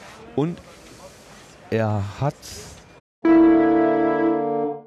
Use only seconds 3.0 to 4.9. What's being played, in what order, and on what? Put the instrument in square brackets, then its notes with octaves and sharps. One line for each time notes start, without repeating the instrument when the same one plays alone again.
[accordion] D3 A#3 [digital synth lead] E4